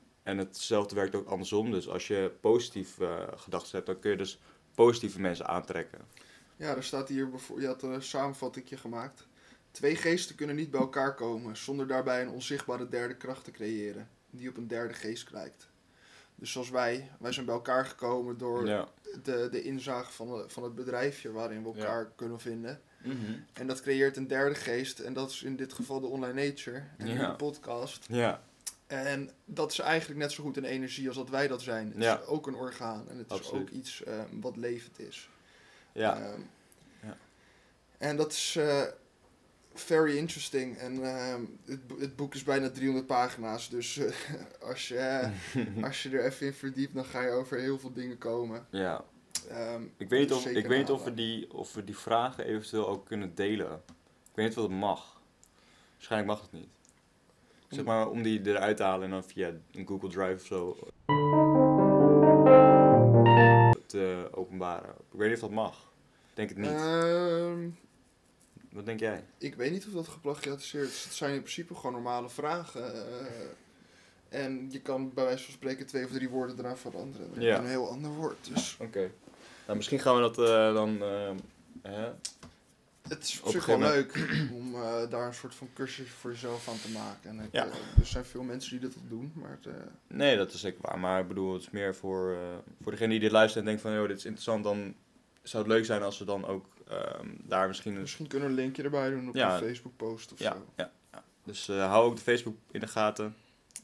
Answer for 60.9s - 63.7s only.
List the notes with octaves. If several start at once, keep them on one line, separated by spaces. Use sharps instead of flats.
D3 B5
D#4
C4
G3
D3
D#4
C4
G3
A#2
A#2
A#5
A#3 A5